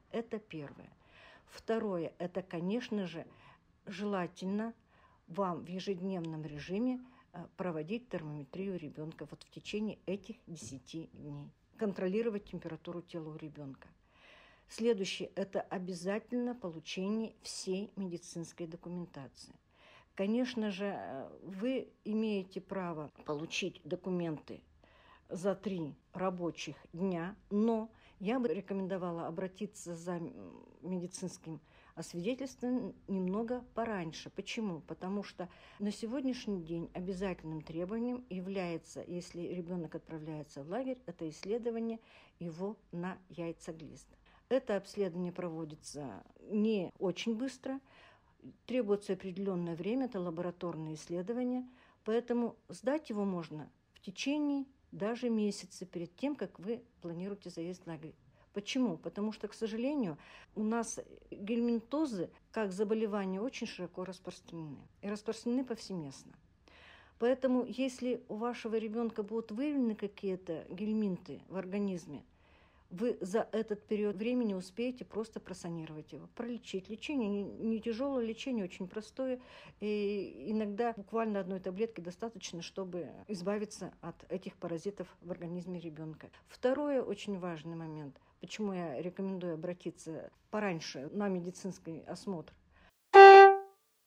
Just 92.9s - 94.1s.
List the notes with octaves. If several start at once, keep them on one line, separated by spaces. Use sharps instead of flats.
G4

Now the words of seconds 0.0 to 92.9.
Это первое. Второе, это, конечно же, желательно вам в ежедневном режиме Э, проводить термометрию ребенка вот в течение этих 10 дней. Контролировать температуру тела у ребенка. Следующее– это обязательно получение всей медицинской документации. Конечно же, э, вы имеете право получить документы за три рабочих дня, но я бы рекомендовала обратиться за медицинским освидетельствованием немного пораньше. Почему? Потому что на сегодняшний день обязательным требованием является, если ребенок отправляется в лагерь, это исследование его на яйцеглист. Это обследование проводится не очень быстро, требуется определенное время, это лабораторное исследование, поэтому сдать его можно в течение даже месяца перед тем, как вы планируете заезд в лагерь. Почему? Потому что, к сожалению, у нас гельминтозы как заболевание очень широко распространены и распространены повсеместно. Поэтому, если у вашего ребенка будут выявлены какие-то гельминты в организме, вы за этот период времени успеете просто просанировать его, пролечить. Лечение не, не тяжелое, лечение очень простое. И иногда буквально одной таблетки достаточно, чтобы избавиться от этих паразитов в организме ребенка. Второй очень важный момент, почему я рекомендую обратиться пораньше на медицинский осмотр,